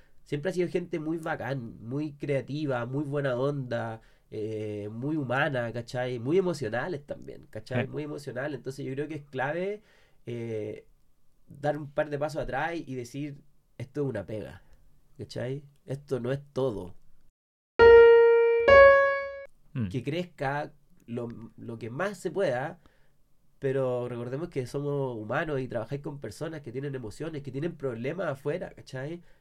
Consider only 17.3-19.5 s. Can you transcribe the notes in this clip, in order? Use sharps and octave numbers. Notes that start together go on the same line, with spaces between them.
A#4
C#5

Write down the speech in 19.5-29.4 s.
Mm. Que crezca lo, lo que más se pueda, pero recordemos que somos humanos y trabajáis con personas que tienen emociones, que tienen problemas afuera, ¿cachai?